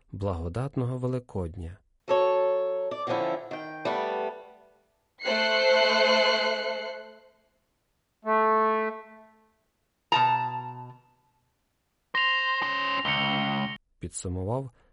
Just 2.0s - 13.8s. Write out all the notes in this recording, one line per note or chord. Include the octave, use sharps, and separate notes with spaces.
F#3 A4 C#5
D5
A2 D3 E3 F3 C#4 E4
D#3 G5
G3 A3 B3 B4
A3 C5 F#6 C7 C#7
A3
B2 A5 A#5
C5 A#6 F7
C#4 C5
C#2 C#7 G7